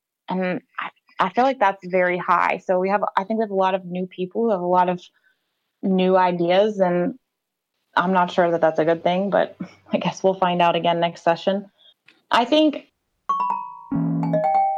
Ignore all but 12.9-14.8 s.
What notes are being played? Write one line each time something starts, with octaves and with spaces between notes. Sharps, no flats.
C#6
B5
A#5
E3 A#3 C#4
G#5
D#5
G5
G5